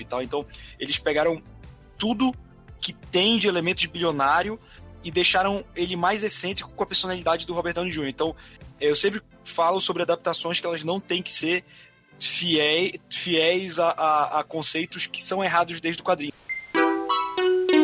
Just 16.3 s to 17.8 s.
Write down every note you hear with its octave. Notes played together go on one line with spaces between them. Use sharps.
C7
E4 G4 B4
B5 C#6 E6
F#4 F#6
D#4 F#4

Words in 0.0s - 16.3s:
tal. Então, eles pegaram tudo que tem de elementos de bilionário e deixaram ele mais excêntrico com a personalidade do Robert Downey Jr. Então, eu sempre falo sobre adaptações que elas não têm que ser fiéis, fiéis a, a, a conceitos que são errados desde o quadrinho.